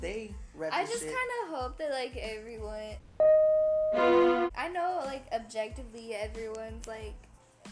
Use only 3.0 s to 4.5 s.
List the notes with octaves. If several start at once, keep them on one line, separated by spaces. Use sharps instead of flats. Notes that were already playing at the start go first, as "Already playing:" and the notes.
D#5
B3 F4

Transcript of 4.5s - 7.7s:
I know like objectively everyone's like